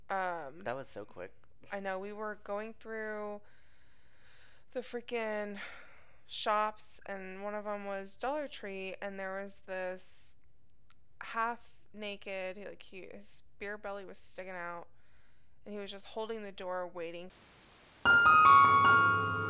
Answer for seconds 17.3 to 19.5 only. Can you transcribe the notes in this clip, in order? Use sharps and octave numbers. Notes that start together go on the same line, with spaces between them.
F6
D#6
C#6
C#6
F6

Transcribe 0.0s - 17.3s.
Um, That was so quick. I know we were going through the freaking shops, and one of them was Dollar Tree, and there was this half naked, like he, his beer belly was sticking out, and he was just holding the door, waiting